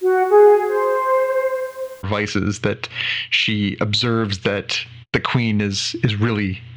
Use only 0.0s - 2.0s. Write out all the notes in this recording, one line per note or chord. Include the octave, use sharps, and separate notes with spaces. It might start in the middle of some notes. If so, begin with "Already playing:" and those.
F#4
G#4
C5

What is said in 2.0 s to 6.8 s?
vices. That she observes that the queen is is really